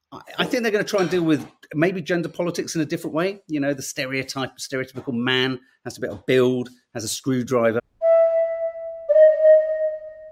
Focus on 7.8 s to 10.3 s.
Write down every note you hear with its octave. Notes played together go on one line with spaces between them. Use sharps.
E5
D5
D#5
D#5